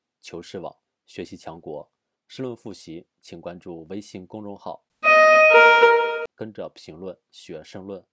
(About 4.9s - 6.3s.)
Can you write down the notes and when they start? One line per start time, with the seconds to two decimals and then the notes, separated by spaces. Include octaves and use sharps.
5.05 D#5
5.51 A#4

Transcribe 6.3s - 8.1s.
跟着评论学申论。